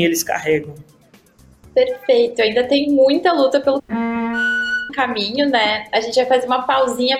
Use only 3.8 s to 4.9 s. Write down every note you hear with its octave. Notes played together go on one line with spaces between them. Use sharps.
A#3
F#6